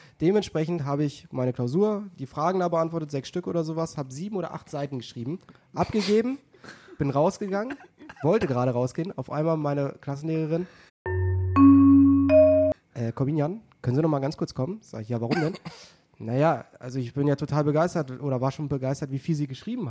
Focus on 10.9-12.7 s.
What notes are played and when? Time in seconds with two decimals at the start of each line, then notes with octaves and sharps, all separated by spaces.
11.06 F#2
11.56 C#4
12.30 D#5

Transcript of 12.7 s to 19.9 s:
äh, Corbinian, können Sie noch mal ganz kurz kommen? Sag ich, ja, warum denn? naja, also ich bin ja total begeistert oder war schon begeistert, wie viel Sie geschrieben